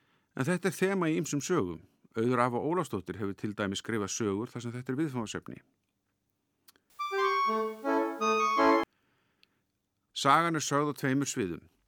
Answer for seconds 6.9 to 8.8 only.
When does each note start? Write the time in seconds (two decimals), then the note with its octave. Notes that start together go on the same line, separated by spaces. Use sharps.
7.00 D6
7.12 G4
7.18 C6
7.23 C#6
7.47 A3
7.84 C#4 E4 A4
8.20 A3 D#6
8.39 C#6
8.57 C#4 E4 A4 C6